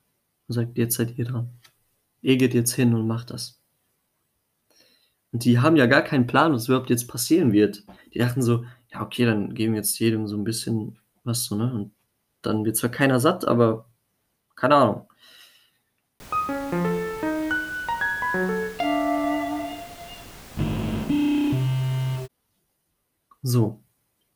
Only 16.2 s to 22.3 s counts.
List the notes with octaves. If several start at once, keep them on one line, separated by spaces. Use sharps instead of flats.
D#6
C#4
F3
A4
D#4
F#6
A#5
G#6
B5
F#3
A4
D4 E5 F5
G1 A2 D#3
C4 D4
C3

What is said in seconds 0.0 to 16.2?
und sagt, jetzt seid ihr dran. Ihr geht jetzt hin und macht das. Und die haben ja gar keinen Plan, was überhaupt jetzt passieren wird. Die dachten so, ja, okay, dann geben wir jetzt jedem so ein bisschen was so, ne? Und dann wird zwar keiner satt, aber keine Ahnung.